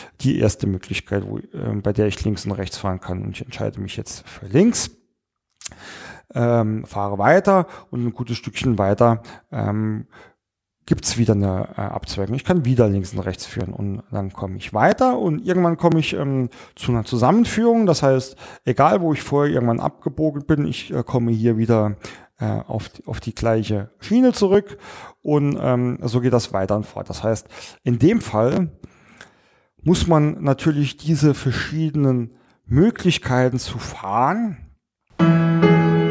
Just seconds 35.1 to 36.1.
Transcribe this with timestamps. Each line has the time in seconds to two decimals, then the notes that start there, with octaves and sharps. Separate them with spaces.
35.19 E3 E4
35.62 E3 G#4